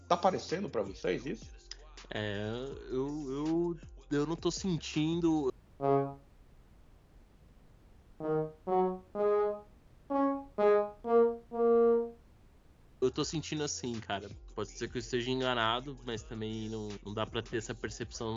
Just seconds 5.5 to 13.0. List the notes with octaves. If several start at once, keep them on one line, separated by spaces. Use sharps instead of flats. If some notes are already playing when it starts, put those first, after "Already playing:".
C#3
D#3
F#3
G#3
C#4
G#3
A#3
A#3